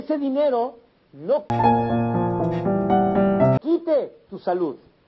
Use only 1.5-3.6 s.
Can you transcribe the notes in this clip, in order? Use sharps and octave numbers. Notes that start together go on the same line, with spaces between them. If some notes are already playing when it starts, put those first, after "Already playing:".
Already playing: A#2 G#5
A5
A#3 G#5
A#2
F3
E3
G3
G3 F#5
G3
C3 E5